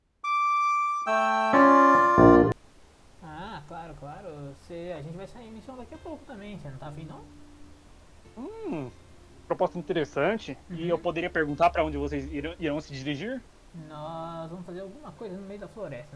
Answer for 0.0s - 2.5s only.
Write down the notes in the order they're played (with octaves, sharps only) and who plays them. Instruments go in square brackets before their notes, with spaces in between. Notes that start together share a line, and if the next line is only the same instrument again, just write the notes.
[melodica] D6
A3 G5 E6
[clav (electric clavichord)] C#4 [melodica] F4 D5
[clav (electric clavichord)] A#1